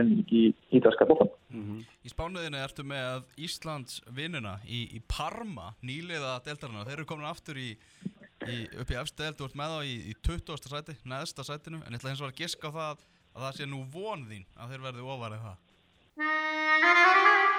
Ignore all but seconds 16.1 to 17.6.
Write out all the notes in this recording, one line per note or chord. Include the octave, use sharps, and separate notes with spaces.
D#4
F4
F4
F#4
G4
G#4
G4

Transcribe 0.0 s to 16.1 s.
inn í ítalska bókan. Mm -hmm. Í spánuðinu ertu með Íslands vinnuna í, í Parma, nýliða deltarina, þeir eru komin aftur í í, upp í efstæðel, þú ert með þá í, í 20. sæti, neðsta sætinu, en ég ætla eins og að giska á það að það sé nú von þín að þeir verði ofarið það.